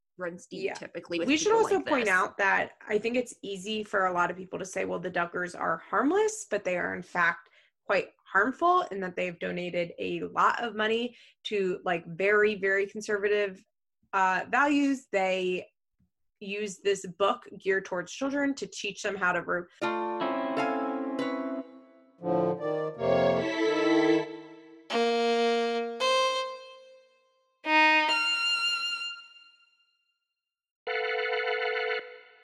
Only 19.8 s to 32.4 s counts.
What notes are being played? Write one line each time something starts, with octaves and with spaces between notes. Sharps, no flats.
A3 F4 D5
C4 C#4 E4
A4 F5 G#5
B4 C#5
A2 D3 F3
D#3 D5
F2 C3 A#3 C#5
E4 A4 B6
D#3
A#3
C5
D#4
F6
A4 B4 F5 F#5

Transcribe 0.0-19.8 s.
runs deep Yeah. typically. With we should also like point this. out that I think it's easy for a lot of people to say, well, the Duggars are harmless, but they are in fact quite harmful in that they've donated a lot of money to like very, very conservative uh, values. They use this book geared towards children to teach them how to re-